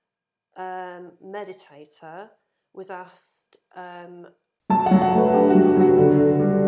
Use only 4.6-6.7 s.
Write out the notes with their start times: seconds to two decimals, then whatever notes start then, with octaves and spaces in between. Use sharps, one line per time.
4.70 F#3 A5
4.86 F#3 F#5
5.02 F#5
5.13 A3
5.18 B4
5.34 D4 G4
5.50 F#3 F#4
5.65 G4
5.77 F#3 F#4
5.98 D3
6.19 D3
6.40 G3